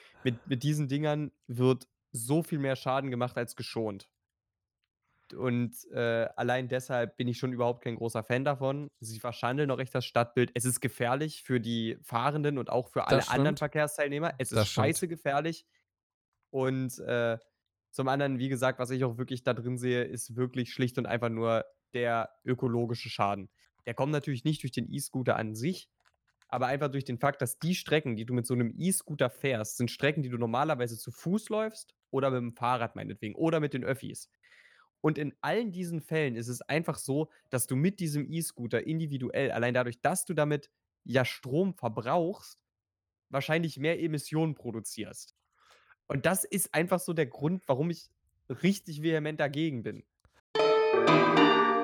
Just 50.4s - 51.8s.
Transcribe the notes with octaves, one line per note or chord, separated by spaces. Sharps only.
A4 D#5
A#2 G4
E3 B3 D#4
A#3 D4 A#5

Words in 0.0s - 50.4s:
Mit, mit diesen Dingern wird so viel mehr Schaden gemacht als geschont. Und äh, allein deshalb bin ich schon überhaupt kein großer Fan davon. Sie verschandeln auch echt das Stadtbild. Es ist gefährlich für die Fahrenden und auch für alle anderen stimmt. Verkehrsteilnehmer. Es Das ist scheiße gefährlich. Und äh, zum anderen, wie gesagt, was ich auch wirklich da drin sehe, ist wirklich schlicht und einfach nur der ökologische Schaden. Der kommt natürlich nicht durch den E-Scooter an sich, aber einfach durch den Fakt, dass die Strecken, die du mit so einem E-Scooter fährst, sind Strecken, die du normalerweise zu Fuß läufst oder mit dem Fahrrad meinetwegen oder mit den Öffis. Und in allen diesen Fällen ist es einfach so, dass du mit diesem E-Scooter individuell, allein dadurch, dass du damit ja Strom verbrauchst, wahrscheinlich mehr Emissionen produzierst. Und das ist einfach so der Grund, warum ich richtig vehement dagegen bin.